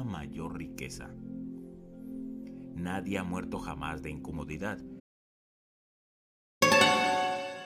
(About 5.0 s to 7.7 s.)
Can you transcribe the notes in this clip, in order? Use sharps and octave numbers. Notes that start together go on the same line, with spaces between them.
C#5
A5
F#5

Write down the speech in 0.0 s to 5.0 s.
mayor riqueza. Nadie ha muerto jamás de incomodidad